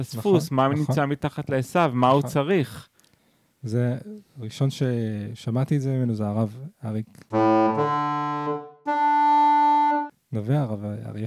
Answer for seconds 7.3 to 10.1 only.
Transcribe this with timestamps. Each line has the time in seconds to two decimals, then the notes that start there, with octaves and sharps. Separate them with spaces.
7.32 A2
7.77 D3
8.87 D4